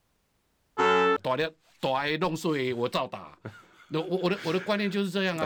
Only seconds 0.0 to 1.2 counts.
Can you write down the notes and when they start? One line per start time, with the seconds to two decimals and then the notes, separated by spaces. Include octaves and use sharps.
0.78 F#2 A4